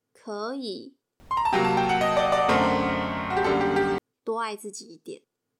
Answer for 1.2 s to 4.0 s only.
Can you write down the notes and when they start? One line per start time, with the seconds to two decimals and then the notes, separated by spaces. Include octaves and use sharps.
1.31 C6
1.37 A#5
1.45 A5
1.52 C3 F#3 A#3 G5
1.64 A5
1.77 G5
1.89 F#5
2.01 D#5
2.17 D5
2.32 D5
2.48 F#2 D3 A3 C4 A#4
3.30 F#4
3.37 G4
3.44 F#2 D3 G3 A#3 A4
3.61 G4
3.76 G4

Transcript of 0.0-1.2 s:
可以